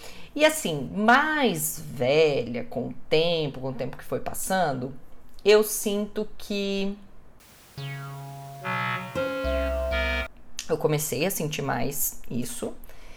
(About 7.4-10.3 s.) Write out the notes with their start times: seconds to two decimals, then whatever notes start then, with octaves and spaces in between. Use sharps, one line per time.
7.78 C#3
8.63 B2 F#3
9.15 C#4 C5
9.44 C2 E5
9.91 C2 B3 A#4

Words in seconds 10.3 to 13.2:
eu comecei a sentir mais isso.